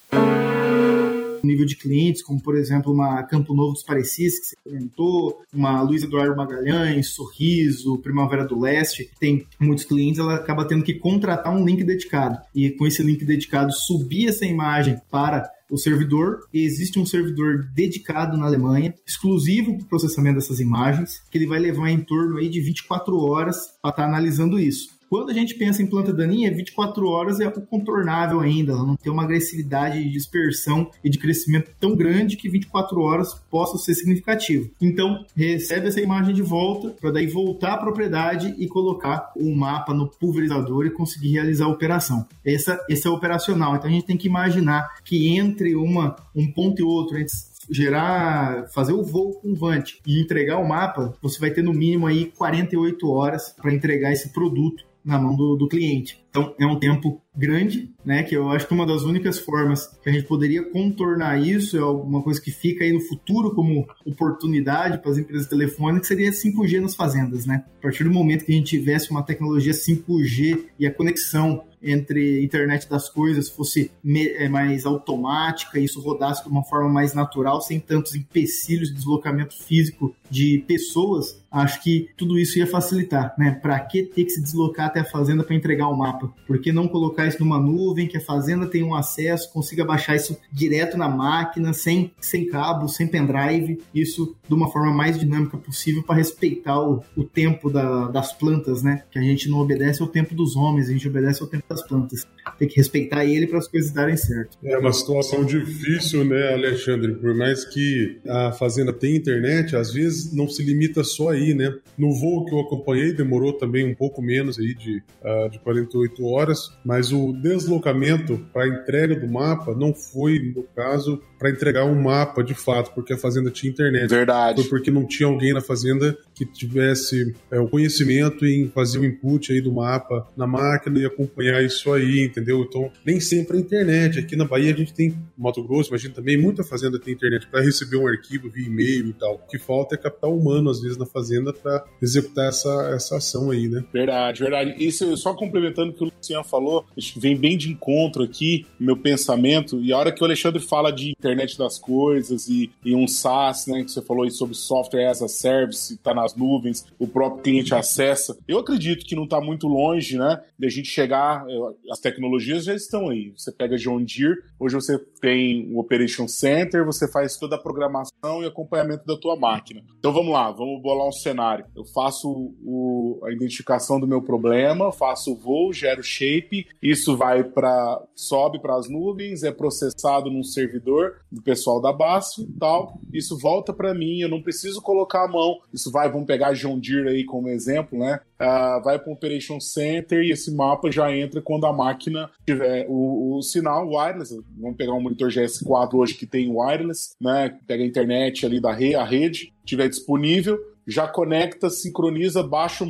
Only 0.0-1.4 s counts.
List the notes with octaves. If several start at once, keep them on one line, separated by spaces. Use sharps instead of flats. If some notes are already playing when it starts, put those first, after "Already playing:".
C#3 A3 B3 A#4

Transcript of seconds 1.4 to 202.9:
nível de clientes, como por exemplo uma Campo Novo dos Parecis, que você comentou, uma Luiz Eduardo Magalhães, Sorriso, Primavera do Leste, tem muitos clientes, ela acaba tendo que contratar um link dedicado. E com esse link dedicado, subir essa imagem para o servidor, existe um servidor dedicado na Alemanha, exclusivo para o processamento dessas imagens, que ele vai levar em torno aí de 24 horas para estar tá analisando isso. Quando a gente pensa em planta daninha, 24 horas é contornável ainda, ela não tem uma agressividade de dispersão e de crescimento tão grande que 24 horas possa ser significativo. Então, recebe essa imagem de volta para daí voltar à propriedade e colocar o mapa no pulverizador e conseguir realizar a operação. Essa, esse é operacional. Então a gente tem que imaginar que entre uma, um ponto e outro, entre gerar, fazer o voo com o Vant e entregar o mapa, você vai ter no mínimo aí 48 horas para entregar esse produto na mão do, do cliente. Então é um tempo grande, né? Que eu acho que uma das únicas formas que a gente poderia contornar isso é alguma coisa que fica aí no futuro como oportunidade para as empresas telefônicas seria 5G nas fazendas, né? A partir do momento que a gente tivesse uma tecnologia 5G e a conexão entre internet das coisas fosse é, mais automática, isso rodasse de uma forma mais natural, sem tantos empecilhos de deslocamento físico de pessoas, acho que tudo isso ia facilitar, né? Para que ter que se deslocar até a fazenda para entregar o mapa? Por que não colocar isso numa nuvem que a fazenda tenha um acesso, consiga baixar isso direto na máquina, sem, sem cabo, sem pendrive, isso de uma forma mais dinâmica possível para respeitar o, o tempo da, das plantas, né? Que a gente não obedece ao tempo dos homens, a gente obedece ao tempo das plantas. Tem que respeitar ele para as coisas darem certo. É uma situação difícil, né, Alexandre? Por mais que a fazenda tenha internet, às vezes não se limita só aí, né? No voo que eu acompanhei, demorou também um pouco menos aí de, uh, de 48 horas, mas o deslocamento para a entrega do mapa não foi, no caso, para entregar um mapa de fato, porque a fazenda tinha internet. Verdade. Foi porque não tinha alguém na fazenda que tivesse é, o conhecimento em fazer o input aí do mapa na máquina e acompanhar isso aí, entendeu? Então, nem sempre a internet. Aqui na Bahia a gente tem, Mato Grosso, imagina também, muita fazenda tem internet para receber um arquivo via e-mail e tal. O que falta é capital humano, às vezes, na fazenda para executar essa, essa ação aí, né? Verdade, verdade. Isso, só complementando o que o Luciano falou, vem bem de encontro aqui, meu pensamento, e a hora que o Alexandre fala de internet das coisas e, e um SaaS, né, que você falou aí sobre software as a service, está nas nuvens, o próprio cliente acessa, eu acredito que não está muito longe, né, de a gente chegar, as tecnologias já estão aí. Você pega John Deere, hoje você tem o Operation Center, você faz toda a programação e acompanhamento da tua máquina. Então vamos lá, vamos bolar um cenário. Eu faço o, a identificação do meu problema, faço o voo, gero shape, isso vai para sobe para as nuvens, é processado num servidor do pessoal da BASF e tal. Isso volta para mim, eu não preciso colocar a mão. Isso vai, vamos pegar John Deere aí como exemplo, né? Uh, vai para o Operation Center e esse mapa já entra quando a máquina tiver o, o sinal wireless. Vamos pegar um monitor GS4 hoje que tem wireless, né? Pega a internet ali da rede, a rede, tiver disponível já conecta, sincroniza, baixa o